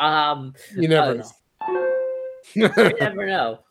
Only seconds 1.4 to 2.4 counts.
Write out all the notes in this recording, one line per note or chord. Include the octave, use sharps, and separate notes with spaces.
A5
F#4
C5